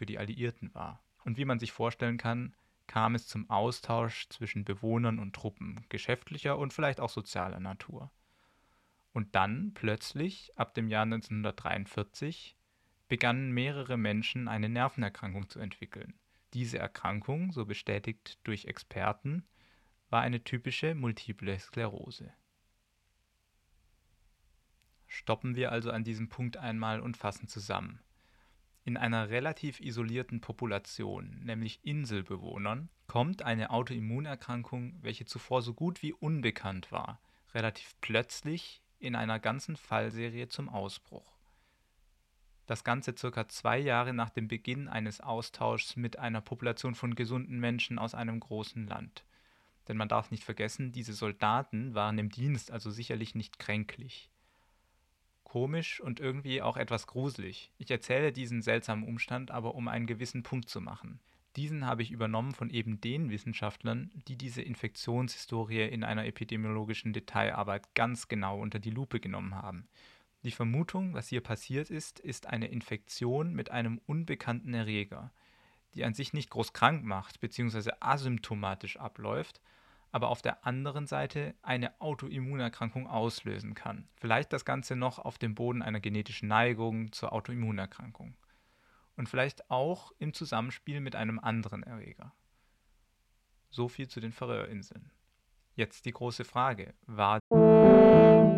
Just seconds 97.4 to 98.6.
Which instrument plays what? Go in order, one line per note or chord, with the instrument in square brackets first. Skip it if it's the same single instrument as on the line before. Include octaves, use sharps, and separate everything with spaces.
[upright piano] E3 [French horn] A3
[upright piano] G3 B3
E3
G3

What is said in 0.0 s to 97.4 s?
für die Alliierten war. Und wie man sich vorstellen kann, kam es zum Austausch zwischen Bewohnern und Truppen, geschäftlicher und vielleicht auch sozialer Natur. Und dann plötzlich, ab dem Jahr 1943, begannen mehrere Menschen eine Nervenerkrankung zu entwickeln. Diese Erkrankung, so bestätigt durch Experten, war eine typische multiple Sklerose. Stoppen wir also an diesem Punkt einmal und fassen zusammen. In einer relativ isolierten Population, nämlich Inselbewohnern, kommt eine Autoimmunerkrankung, welche zuvor so gut wie unbekannt war, relativ plötzlich in einer ganzen Fallserie zum Ausbruch. Das Ganze circa zwei Jahre nach dem Beginn eines Austauschs mit einer Population von gesunden Menschen aus einem großen Land. Denn man darf nicht vergessen, diese Soldaten waren im Dienst, also sicherlich nicht kränklich komisch und irgendwie auch etwas gruselig. Ich erzähle diesen seltsamen Umstand aber, um einen gewissen Punkt zu machen. Diesen habe ich übernommen von eben den Wissenschaftlern, die diese Infektionshistorie in einer epidemiologischen Detailarbeit ganz genau unter die Lupe genommen haben. Die Vermutung, was hier passiert ist, ist eine Infektion mit einem unbekannten Erreger, die an sich nicht groß krank macht bzw. asymptomatisch abläuft, aber auf der anderen Seite eine Autoimmunerkrankung auslösen kann. Vielleicht das Ganze noch auf dem Boden einer genetischen Neigung zur Autoimmunerkrankung. Und vielleicht auch im Zusammenspiel mit einem anderen Erreger. So viel zu den Färöerinseln. Jetzt die große Frage, war